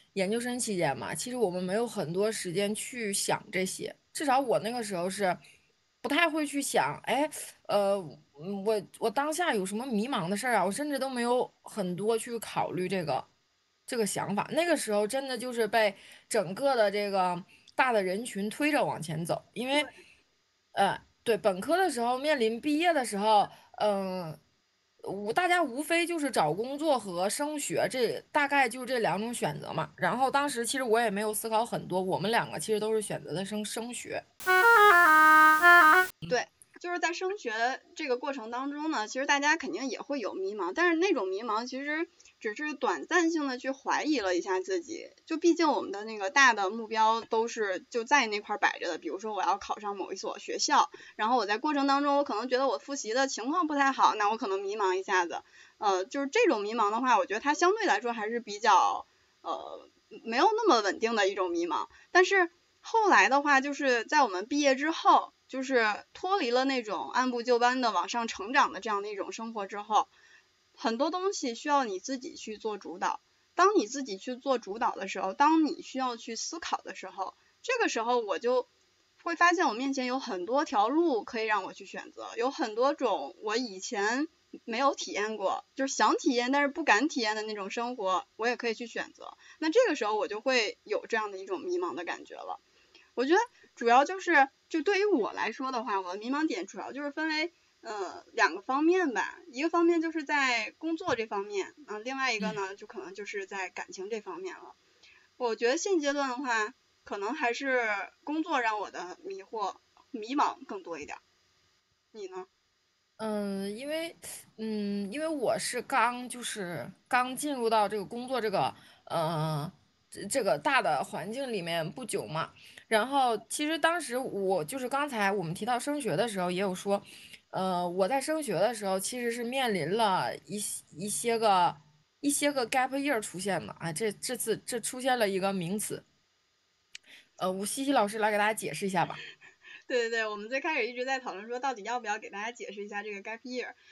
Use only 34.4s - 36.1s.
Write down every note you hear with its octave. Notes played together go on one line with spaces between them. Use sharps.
F#4
A#4
G#4
F4
D#4
F4
D#4
F#4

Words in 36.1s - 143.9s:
对。就是在升学这个过程当中呢，其实大家肯定也会有迷茫，但是那种迷茫其实只是短暂性的去怀疑了一下自己。就毕竟我们的那个大的目标都是就在那块摆着的，比如说我要考上某一所学校，然后我在过程当中我可能觉得我复习的情况不太好，那我可能迷茫一下子。呃，就是这种迷茫的话，我觉得它相对来说还是比较呃没有那么稳定的一种迷茫。但是后来的话，就是在我们毕业之后。就是脱离了那种按部就班的往上成长的这样的一种生活之后，很多东西需要你自己去做主导。当你自己去做主导的时候，当你需要去思考的时候，这个时候我就会发现我面前有很多条路可以让我去选择，有很多种我以前没有体验过，就是想体验但是不敢体验的那种生活，我也可以去选择。那这个时候我就会有这样的一种迷茫的感觉了。我觉得主要就是。就对于我来说的话，我的迷茫点主要就是分为呃两个方面吧，一个方面就是在工作这方面，嗯，另外一个呢就可能就是在感情这方面了。我觉得现阶段的话，可能还是工作让我的迷惑、迷茫更多一点。你呢？嗯，因为嗯，因为我是刚就是刚进入到这个工作这个呃。这个大的环境里面不久嘛，然后其实当时我就是刚才我们提到升学的时候也有说，呃，我在升学的时候其实是面临了一一些个 一些个 gap year 出现的啊，这这次这出现了一个名词，呃，吴西西老师来给大家解释一下吧。对对对，我们最开始一直在讨论说到底要不要给大家解释一下这个 gap year，